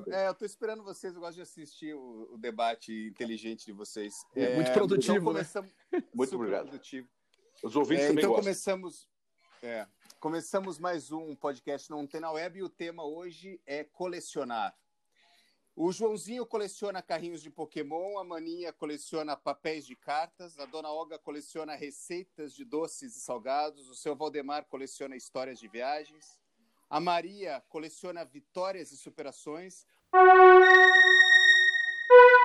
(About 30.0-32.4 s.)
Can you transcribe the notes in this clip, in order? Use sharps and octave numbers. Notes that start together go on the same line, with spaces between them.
F#4
A#6
B4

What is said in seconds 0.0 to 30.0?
É, eu estou esperando vocês, eu gosto de assistir o, o debate inteligente de vocês. É, muito produtivo. Então né? começamos... Né? Muito obrigado. Produtivo. Os ouvintes é, também então gostam. começamos. É, começamos mais um podcast Não Tem na Web e o tema hoje é colecionar. O Joãozinho coleciona carrinhos de Pokémon, a Maninha coleciona papéis de cartas, a Dona Olga coleciona receitas de doces e salgados, o seu Valdemar coleciona histórias de viagens. A Maria coleciona vitórias e superações.